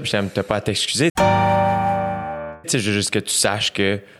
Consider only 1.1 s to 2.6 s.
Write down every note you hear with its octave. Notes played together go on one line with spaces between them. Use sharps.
D#2 G#2 F#3 A#4 D5 G5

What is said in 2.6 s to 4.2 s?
Tu sais, je veux juste que tu saches que